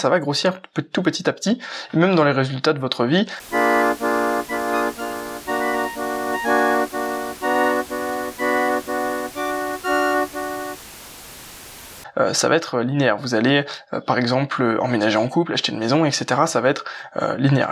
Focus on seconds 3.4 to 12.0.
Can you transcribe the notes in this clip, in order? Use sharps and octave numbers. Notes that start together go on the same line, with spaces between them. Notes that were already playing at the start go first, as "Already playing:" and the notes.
A#3 D4 F4 G#4 B5
A#3 D4 F4 G#4
A#3 D4 F4 G#4 B5
D#6
A#3 D4 F4 G#4 F6
A#3 D4 F#4 A#5
B5
A#5
A#3 D4 F#4
A#5
A#3 D4 F#4 G#5
A#3 D4 F#4
B3 D4 F#4 A#5
B3 D4 F#4
B3 D4 F#4 B5
B3 D4 F#4
D4 F#4 D6
D4 F#4 F6
D4 F#4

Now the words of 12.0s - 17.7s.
euh, ça va être linéaire. Vous allez, euh, par exemple, emménager en couple, acheter une maison, etc. Ça va être linéaire.